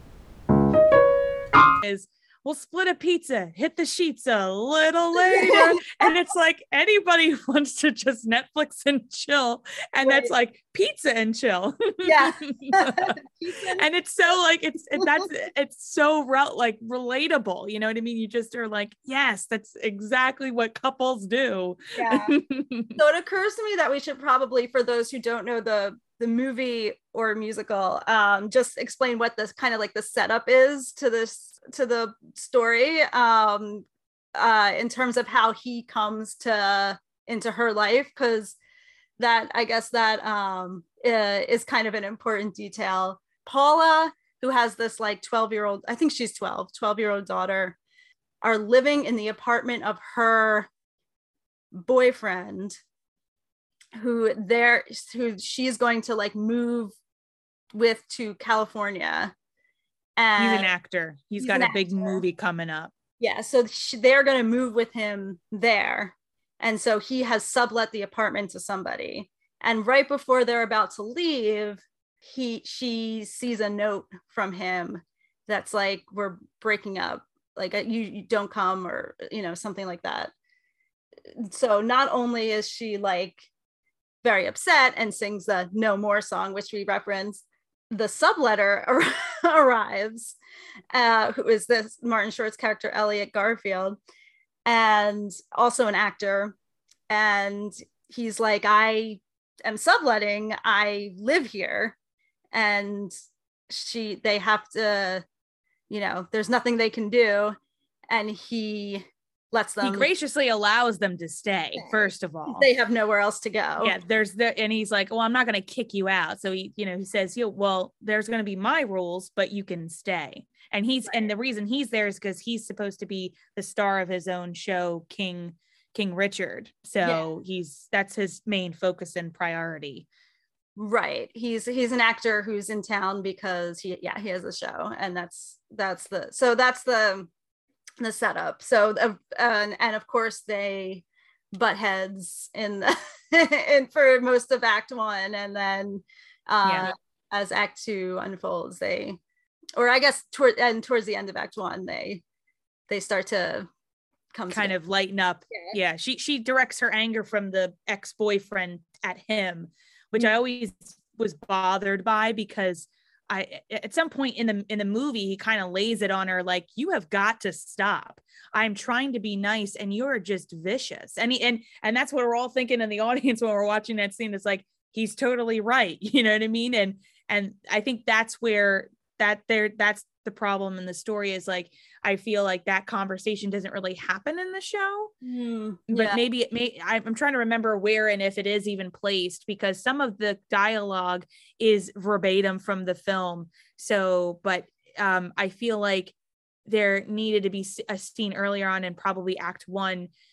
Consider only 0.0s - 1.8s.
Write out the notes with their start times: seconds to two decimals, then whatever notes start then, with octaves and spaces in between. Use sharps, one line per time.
0.49 C#2
0.74 D#5
0.92 B4 C#5
1.53 C6 D6 D#6 F6 C7